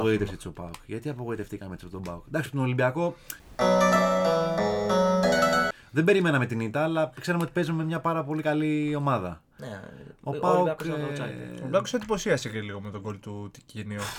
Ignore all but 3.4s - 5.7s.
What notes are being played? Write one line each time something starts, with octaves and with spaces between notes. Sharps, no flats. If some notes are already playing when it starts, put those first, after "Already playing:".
B2 F#3
D5
F#2 E5
E3
G#2
F#3
E2 G#5
F#5
E5
F#5